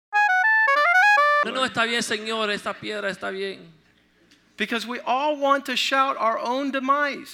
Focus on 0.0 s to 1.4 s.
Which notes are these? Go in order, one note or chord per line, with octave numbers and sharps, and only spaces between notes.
G#5
F#5
A5
C#5
D5
F5
F#5
G#5
D5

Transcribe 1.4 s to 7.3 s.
No, no, está bien, Señor, esta piedra está bien. Because we all want to shout our own demise.